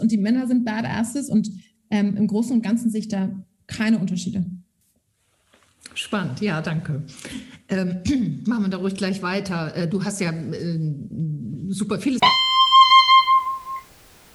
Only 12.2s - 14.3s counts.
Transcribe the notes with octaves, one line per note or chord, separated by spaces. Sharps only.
B5 C6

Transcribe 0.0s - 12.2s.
und die Männer sind Badasses und ähm, im Großen und Ganzen sehe ich da keine Unterschiede. Spannend, ja, danke. Ähm, machen wir da ruhig gleich weiter. Äh, du hast ja äh, super viele